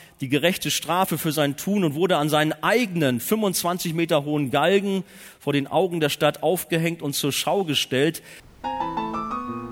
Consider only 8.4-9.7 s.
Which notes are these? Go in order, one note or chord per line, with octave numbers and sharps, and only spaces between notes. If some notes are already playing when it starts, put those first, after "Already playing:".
C4 G#5 A#5
E3 A5 B5
A3 A5 B5
A3 D6 E6
B3 C#6 D#6
A#2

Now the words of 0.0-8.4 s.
die gerechte Strafe für sein Tun und wurde an seinen eigenen 25 Meter hohen Galgen vor den Augen der Stadt aufgehängt und zur Schau gestellt,